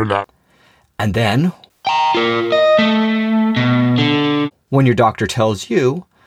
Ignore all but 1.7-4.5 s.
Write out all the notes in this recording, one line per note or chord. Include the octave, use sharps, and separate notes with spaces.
G5 A#5
F4 A#4
D#5
A3
B2
D3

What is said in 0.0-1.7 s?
And then